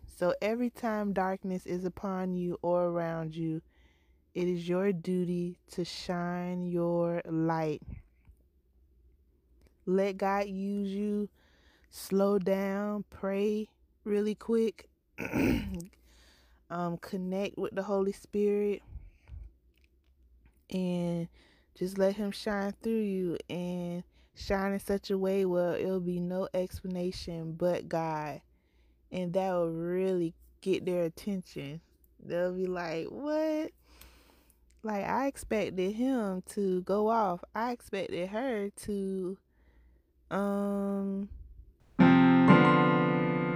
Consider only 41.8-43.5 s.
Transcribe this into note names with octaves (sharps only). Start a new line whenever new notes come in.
C3 F3 C4
D3 F3 B3 C6
C6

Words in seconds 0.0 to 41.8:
So every time darkness is upon you or around you, it is your duty to shine your light. Let God use you. Slow down, pray, really quick. um, connect with the Holy Spirit and just let Him shine through you and shine in such a way where it'll be no explanation but God. And that will really get their attention. They'll be like, What? Like, I expected him to go off. I expected her to um